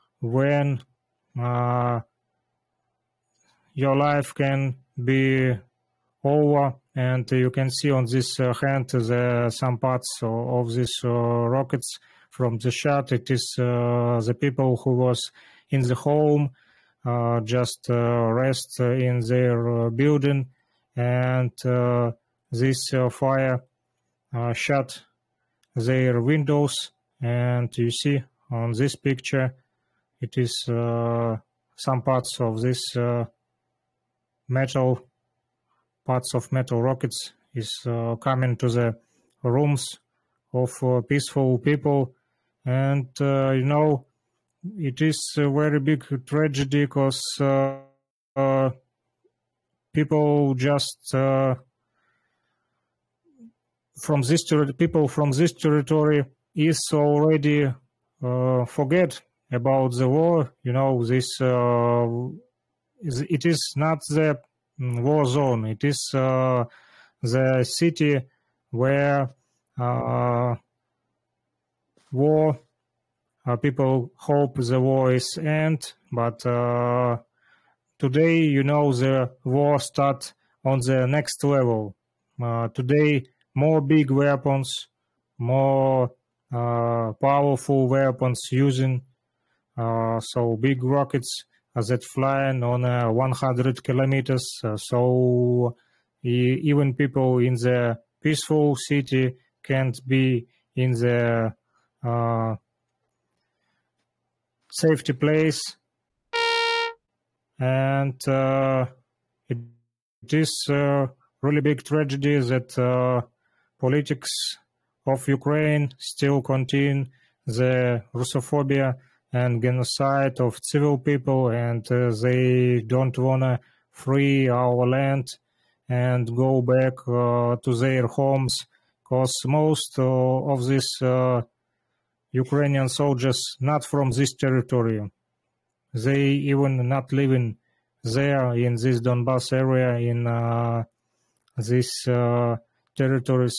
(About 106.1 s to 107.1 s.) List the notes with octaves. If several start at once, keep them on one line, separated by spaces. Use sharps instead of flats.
A#4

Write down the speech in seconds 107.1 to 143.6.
And it, it is a really big tragedy that politics of Ukraine still continue the Russophobia and genocide of civil people, and uh, they don't wanna free our land and go back uh, to their homes, because most uh, of these Ukrainian soldiers not from this territory. They even not living there in this Donbass area in uh, these uh, territories.